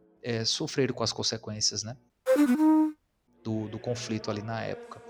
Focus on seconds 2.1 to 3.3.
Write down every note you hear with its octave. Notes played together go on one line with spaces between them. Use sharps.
C5
D4
B3
D#4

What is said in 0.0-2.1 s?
é, sofreram com as consequências, né?